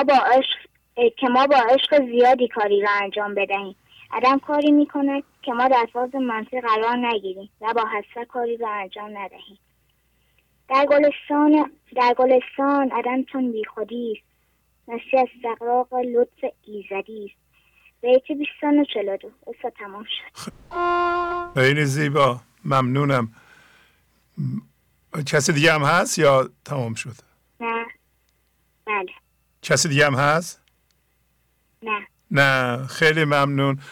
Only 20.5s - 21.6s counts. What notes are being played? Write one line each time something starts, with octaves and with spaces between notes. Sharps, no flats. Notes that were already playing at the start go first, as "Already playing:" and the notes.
F4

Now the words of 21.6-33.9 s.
خیلی زیبا. ممنونم. کسی دیگه هم هست یا تمام شد؟ نه. بله. کسی دیگه هم هست؟ نه. نه. خیلی ممنون.